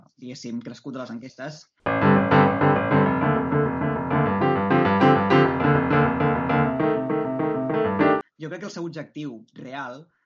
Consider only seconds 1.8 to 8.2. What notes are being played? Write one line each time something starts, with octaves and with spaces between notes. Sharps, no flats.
A1
G2 D3 G3 C4
A1
G2 D3 G3 C4
A1
G2 D3 G3 C4
A1
G2 D3 G3 C4
F1
D#2 D3 A3
F1
D#2 D3 A3
F1
D#2 D3 A3
F1
D#2 D3 A3
G2
D3 F3 C4 G4
G2
D3 F3 C4 G4
G2
D3 F3 C4 G4
G2
D3 F3 C4 G4
F1
D#2 D3
F1
D#2 D3
F1
D#2 D3
F1
D#2 D3
C3
D#3 A3
C3
D#3 A3
C3
D#3 A3
C3
D#3 A3
G2
D#3 A3 D4 G4